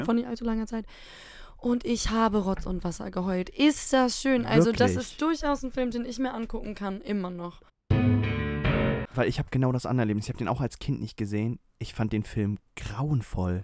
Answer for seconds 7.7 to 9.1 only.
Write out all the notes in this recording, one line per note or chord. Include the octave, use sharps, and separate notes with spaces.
G#2 B3
D2 D3
E1 A1 E2 C#3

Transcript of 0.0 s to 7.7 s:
von nicht allzu langer Zeit. Und ich habe Rotz und Wasser geheult. Ist das schön? Also das Wirklich? ist durchaus ein Film, den ich mir angucken kann, immer noch.